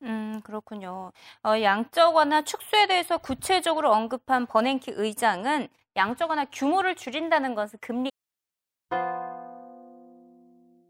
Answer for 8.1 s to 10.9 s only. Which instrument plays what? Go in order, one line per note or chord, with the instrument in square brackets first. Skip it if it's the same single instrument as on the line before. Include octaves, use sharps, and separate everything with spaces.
[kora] F3 B3 F4 C5